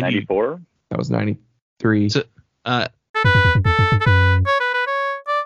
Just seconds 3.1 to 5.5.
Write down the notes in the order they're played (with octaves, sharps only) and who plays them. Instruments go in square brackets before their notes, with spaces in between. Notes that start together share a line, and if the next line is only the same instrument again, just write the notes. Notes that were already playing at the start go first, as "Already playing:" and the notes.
[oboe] A4
[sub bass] F#2 [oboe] B4
[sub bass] F#2
E2
F#2
[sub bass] E2 [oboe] A4
[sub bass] F#2
G2
[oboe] A4
[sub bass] F#2 [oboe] B4
[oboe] C#5
B4
B4
C#5
D5